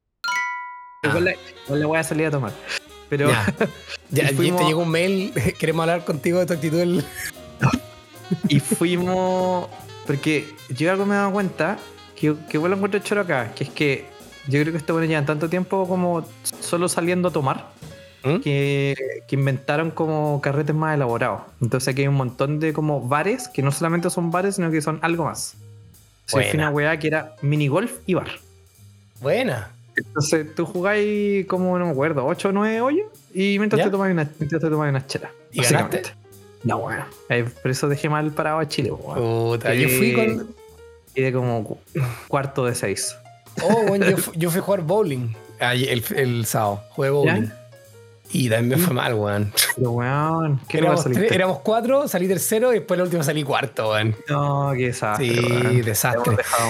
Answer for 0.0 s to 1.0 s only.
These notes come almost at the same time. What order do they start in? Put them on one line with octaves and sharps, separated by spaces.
F6 B5 C#7 B6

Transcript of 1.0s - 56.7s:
igual, la, igual la voy a salir a tomar. Pero Ya. Fuimos- te llegó un mail, queremos hablar contigo de tu actitud. el- Y fuimos. Porque yo algo me he dado cuenta que, que igual lo encuentro choro acá, que es que yo creo que esto bueno llevan tanto tiempo como solo saliendo a tomar. ¿Mm? Que, que inventaron como carretes más elaborados. Entonces aquí hay un montón de como bares que no solamente son bares, sino que son algo más. Fue una weá que era mini golf y bar. Buena. Entonces tú jugáis como, no me acuerdo, 8 o 9 hoyos y mientras ¿Ya? te tomas una, mientras te tomas una chela. ¿Y básicamente. ganaste? No, bueno. Por eso dejé mal parado a Chile, weón. Puta, yo fui con. Quedé como cu- cuarto de seis. Oh, bueno, yo, yo fui a jugar bowling el, el sábado. Jugué bowling. Y también me fue mal, weón. Pero, weón, ¿qué Éramos, tres- éramos cuatro, salí tercero y después la última salí cuarto, weón. No, qué desastre. Sí, weón. desastre.